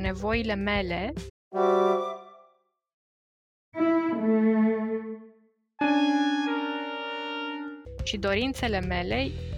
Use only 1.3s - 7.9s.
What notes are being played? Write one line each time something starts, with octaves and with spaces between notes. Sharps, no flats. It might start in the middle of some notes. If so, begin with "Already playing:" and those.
G3 F#4 C5 E5 D6
E4
A3
C#4 D4 G#5
A#4